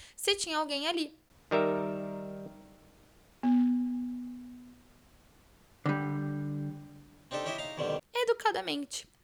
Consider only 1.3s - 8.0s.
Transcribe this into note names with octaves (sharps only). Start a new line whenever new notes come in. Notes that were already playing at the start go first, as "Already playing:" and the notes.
D#3 G3 A#4 E5
B3
D3 G3
C4 D4 D#4 G4 A4
C#4 E4 G4 D#5 E5
D#4 F5 A#5
F2 B2 D3 D#3 G3